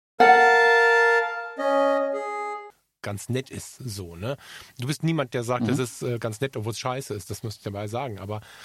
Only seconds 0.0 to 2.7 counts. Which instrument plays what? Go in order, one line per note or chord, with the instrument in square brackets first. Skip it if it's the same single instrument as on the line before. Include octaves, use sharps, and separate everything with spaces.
[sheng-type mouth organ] A#4 F5 A5 [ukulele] F#5
[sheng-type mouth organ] C#4 D#5
G#4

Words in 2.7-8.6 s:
ganz nett ist, so, ne? Du bist niemand, der sagt, das ist äh, ganz nett, obwohl es scheiße ist, das müsste ich dabei sagen, aber